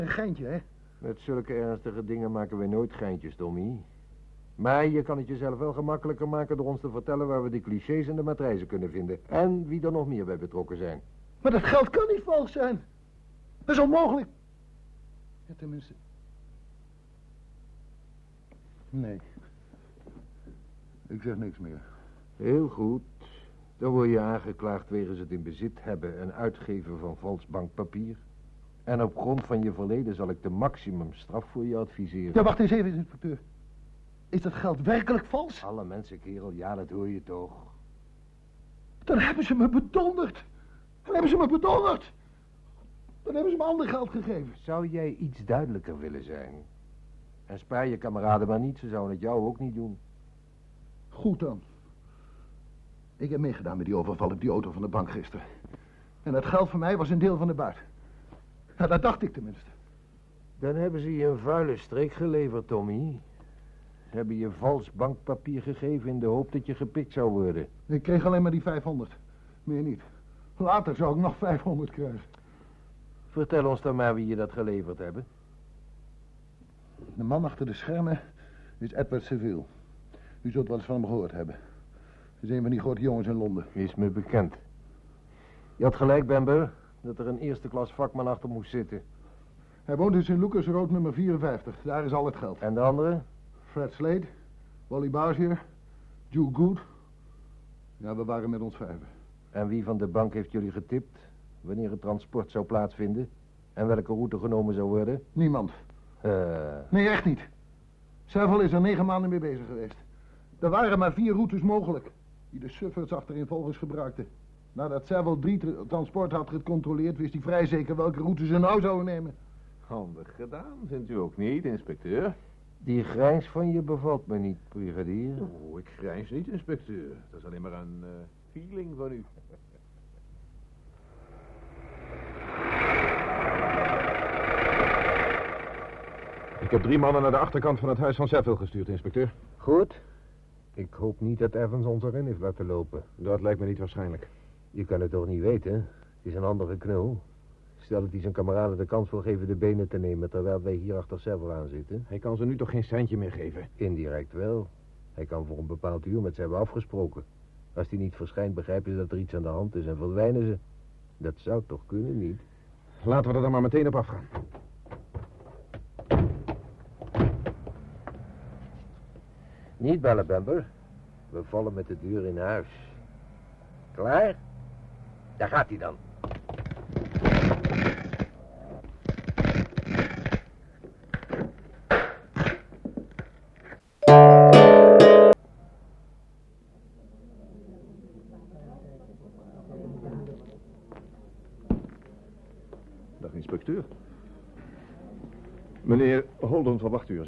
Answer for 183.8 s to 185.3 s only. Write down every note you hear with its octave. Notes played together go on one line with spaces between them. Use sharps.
D5
D3 E5
C#5
D5
B4
G#3 D4 C#5
A4
G#3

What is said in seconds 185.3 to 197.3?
Dag, inspecteur. Meneer Holden verwacht u als